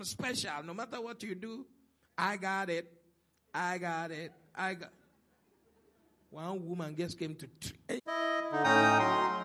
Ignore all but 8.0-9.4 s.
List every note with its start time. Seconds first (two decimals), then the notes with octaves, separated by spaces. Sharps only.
8.07 E4 D#5
8.52 D3 D#4
8.64 A2 C#4 D#4 G5 A#5 D#6
8.99 F#3 C6